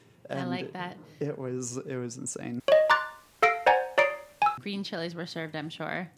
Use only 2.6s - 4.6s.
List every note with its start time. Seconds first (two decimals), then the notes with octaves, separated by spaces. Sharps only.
2.68 C#5 D#5
2.90 A#5 C6 D6 F#6 A6
3.43 A4 F5 E6 A#6 C7 D7
3.66 C5 D5 F#5 G#5 A#5 G#6
3.98 C#5 D5 A#5 D#6 C7 D7
4.42 G#5 E6